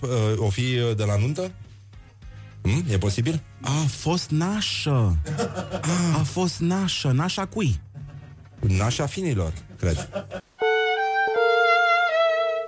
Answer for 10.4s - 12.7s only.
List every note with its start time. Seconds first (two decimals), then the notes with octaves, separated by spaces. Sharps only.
10.61 A4 F#5
10.99 G5
11.27 A4
11.36 A#4 F5
12.11 E5